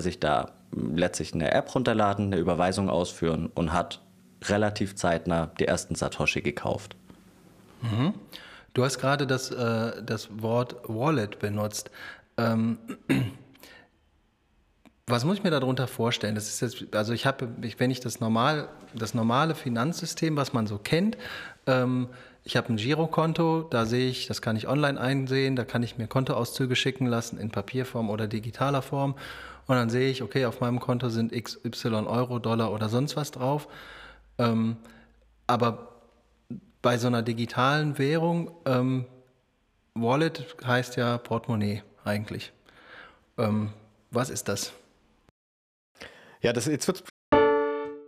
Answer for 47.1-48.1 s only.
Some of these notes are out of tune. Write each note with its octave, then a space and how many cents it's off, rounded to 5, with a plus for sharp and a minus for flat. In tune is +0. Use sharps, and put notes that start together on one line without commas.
D4 -30 A4 +0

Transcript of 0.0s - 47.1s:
sich da letztlich eine App runterladen, eine Überweisung ausführen und hat relativ zeitnah die ersten Satoshi gekauft. Mhm. Du hast gerade das, äh, das Wort Wallet benutzt. Ähm, was muss ich mir darunter vorstellen? Das ist jetzt, also ich habe, wenn ich das normal, das normale Finanzsystem, was man so kennt, ähm, ich habe ein Girokonto, da sehe ich, das kann ich online einsehen, da kann ich mir Kontoauszüge schicken lassen in Papierform oder digitaler Form und dann sehe ich, okay, auf meinem Konto sind x, y Euro, Dollar oder sonst was drauf. Ähm, aber bei so einer digitalen Währung, ähm, Wallet heißt ja Portemonnaie eigentlich. Ähm, was ist das? Ja, das, jetzt wird